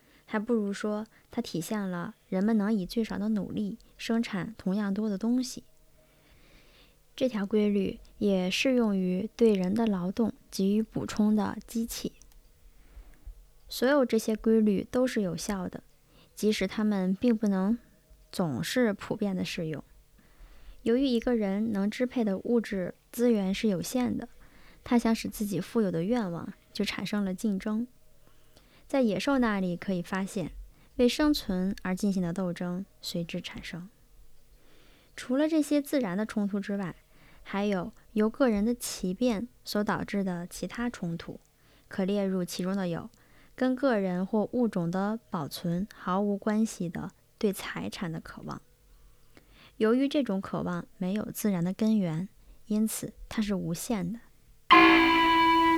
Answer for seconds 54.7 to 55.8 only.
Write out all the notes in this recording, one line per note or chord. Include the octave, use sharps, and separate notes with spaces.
E4 C6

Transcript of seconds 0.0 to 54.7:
还不如说，它体现了人们能以最少的努力生产同样多的东西。这条规律也适用于对人的劳动给予补充的机器。所有这些规律都是有效的，即使它们并不能总是普遍的适用。由于一个人能支配的物质资源是有限的，他想使自己富有的愿望就产生了竞争。在野兽那里可以发现，为生存而进行的斗争随之产生。除了这些自然的冲突之外，还有由个人的奇变所导致的其他冲突，可列入其中的有，跟个人或物种的保存毫无关系的对财产的渴望。由于这种渴望没有自然的根源，因此它是无限的。